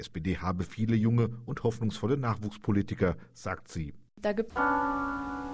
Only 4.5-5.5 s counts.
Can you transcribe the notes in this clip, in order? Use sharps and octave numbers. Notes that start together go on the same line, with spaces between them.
B3 C#4 D4